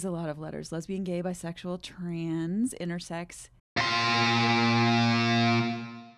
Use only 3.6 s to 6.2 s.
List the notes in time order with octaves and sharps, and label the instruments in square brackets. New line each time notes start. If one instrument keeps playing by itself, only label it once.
[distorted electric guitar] A#2 C6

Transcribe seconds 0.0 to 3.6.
a lot of letters lesbian, gay, bisexual, trans, intersex,